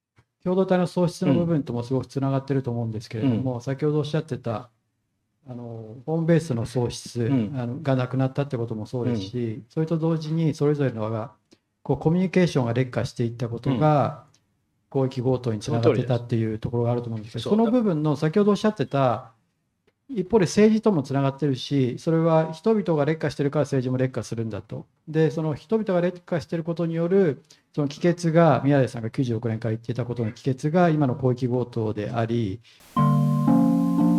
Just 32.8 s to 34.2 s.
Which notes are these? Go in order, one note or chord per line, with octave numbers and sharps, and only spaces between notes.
D3 G3 A#3 C6
F3 A#3 C#4
F3 A#3 D4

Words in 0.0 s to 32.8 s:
共同体の喪失の部分ともすごくつながってると思うんですけれども、先ほどおっしゃってたあのホームベースの喪失、うん、あのがなくなったってこともそうですし、うん、それと同時にそれぞれの輪がこうコミュニケーションが劣化していったことが、広域強盗につながってたっていうところがあると思うんですけどその部分の先ほどおっしゃってた一方で政治ともつながってるしそれは人々が劣化してるから政治も劣化するんだと。でその人々が劣化してることによる その帰結が宮台さんが96年から言ってたことの帰結が今の広域強盗であり